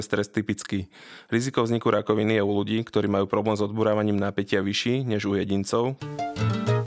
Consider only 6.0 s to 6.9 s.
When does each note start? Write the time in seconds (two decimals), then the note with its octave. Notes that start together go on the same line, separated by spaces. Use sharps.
6.01 D3
6.19 F5
6.36 F2 A2 A4
6.50 G3 A3
6.66 A#2 G#4 D#5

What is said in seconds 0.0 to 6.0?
stres typický. Riziko vzniku rakoviny je u ľudí, ktorí majú problém s odburávaním napätia vyšší než u jedincov,